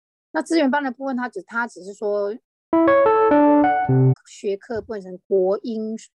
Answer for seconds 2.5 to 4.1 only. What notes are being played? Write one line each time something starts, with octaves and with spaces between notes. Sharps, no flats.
E4
C#5
A4
D4
F#5
C3